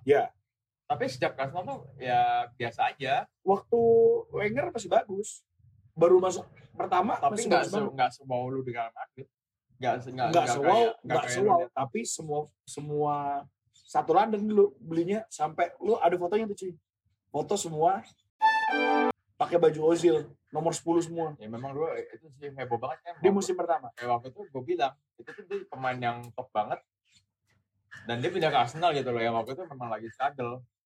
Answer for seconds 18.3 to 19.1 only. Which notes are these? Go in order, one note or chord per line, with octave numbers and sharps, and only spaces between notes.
A5
B3 D4 A4 G5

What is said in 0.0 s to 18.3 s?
Iya. Tapi sejak Arsenal tuh ya biasa aja. Waktu Wenger masih bagus. Baru masuk pertama Tapi nggak se nggak semau lu Real Madrid. Nggak nggak nggak sewau kayak- nggak sewau tapi semua semua satu London dulu belinya sampai lu ada fotonya tuh cuy foto semua